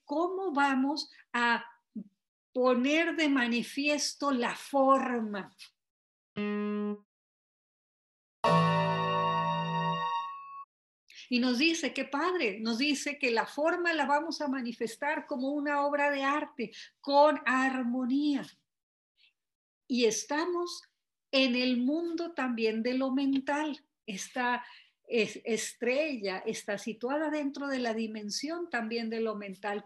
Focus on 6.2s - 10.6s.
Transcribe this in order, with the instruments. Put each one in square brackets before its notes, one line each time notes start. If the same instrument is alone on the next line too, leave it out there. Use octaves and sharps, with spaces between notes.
[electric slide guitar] G#3
[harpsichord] A1 A3 [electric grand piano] B4 D5 E5 [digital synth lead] A#5 [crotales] C#6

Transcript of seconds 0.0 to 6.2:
cómo vamos a poner de manifiesto la forma.